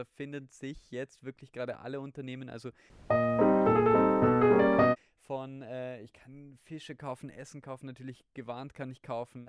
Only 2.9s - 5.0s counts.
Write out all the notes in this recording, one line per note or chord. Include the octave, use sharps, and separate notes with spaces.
A#2 D#5
G3 C4 D#4
A#2 A4
G#4
A4
G3 C4 D#4
B2 A4
G#4
G3 A#3 C#4
D5
B2 D#5